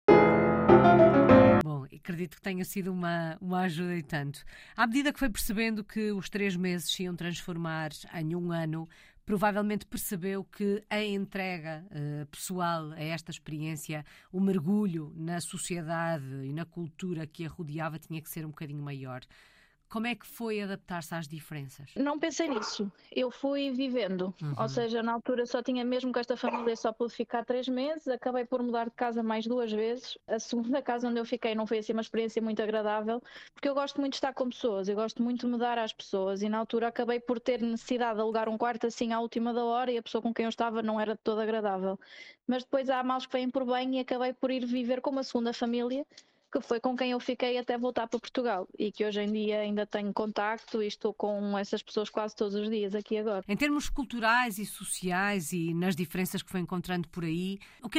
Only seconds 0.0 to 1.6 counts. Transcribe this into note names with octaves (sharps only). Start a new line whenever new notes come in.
F1 F2 E3 G#4
C#2 C3 F3 G4
F4
E4
C#4
A#1 G#2 F3 C4